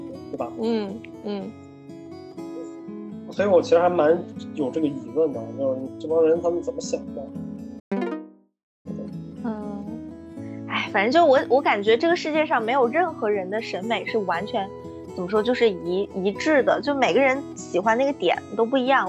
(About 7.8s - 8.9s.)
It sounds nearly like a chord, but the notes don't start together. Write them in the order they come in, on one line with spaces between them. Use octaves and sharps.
G3 B3 F4 A#4 D#4